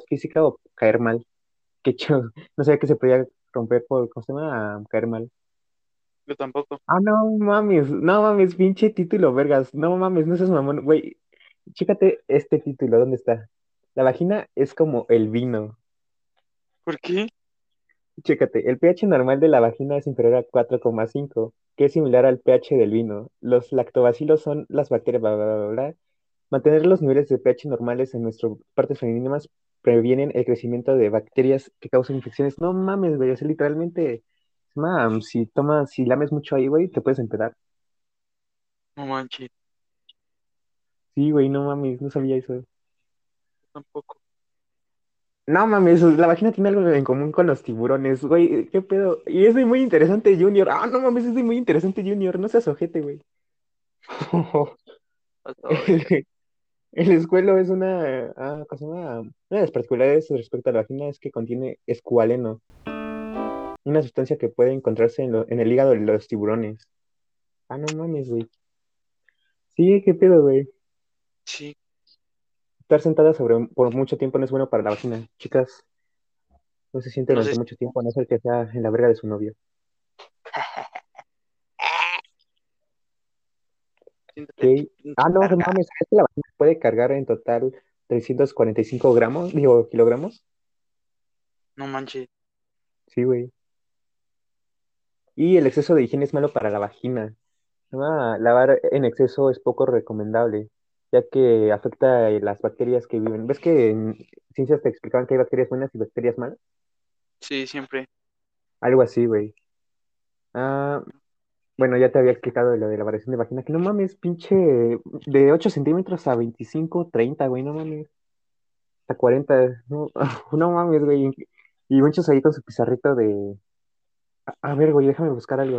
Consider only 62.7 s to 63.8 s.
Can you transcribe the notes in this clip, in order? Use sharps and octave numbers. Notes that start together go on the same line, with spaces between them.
A3 D4 D#6
C#4 E4 G4 B4 D#5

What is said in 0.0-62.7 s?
física o caer mal. Que yo no sabía que se podía romper por, ¿cómo se llama? caer mal. Yo tampoco. Ah, no mames, no mames, pinche título, vergas. No mames, no seas mamón, güey. Chécate este título, ¿dónde está? La vagina es como el vino. ¿Por qué? Chécate, el pH normal de la vagina es inferior a 4,5, que es similar al pH del vino. Los lactobacilos son las bacterias, bla, bla, bla. Mantener los niveles de pH normales en nuestras partes femeninas previenen el crecimiento de bacterias que causan infecciones. No mames, güey, sea, literalmente, mam, si tomas, si lames mucho ahí, güey, te puedes empedar. No manches, Sí, güey, no mames, no sabía eso. tampoco. No mames, la vagina tiene algo en común con los tiburones, güey, qué pedo. Y es muy interesante, Junior. Ah, no mames, es muy interesante, Junior. No seas ojete, güey. El escuelo es una, ah, ¿cómo se llama? Una de las particularidades respecto a la vagina es que contiene escualeno,